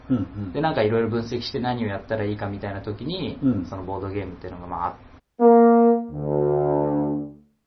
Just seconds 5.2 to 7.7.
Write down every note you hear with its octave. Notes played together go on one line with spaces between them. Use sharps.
A#3
D2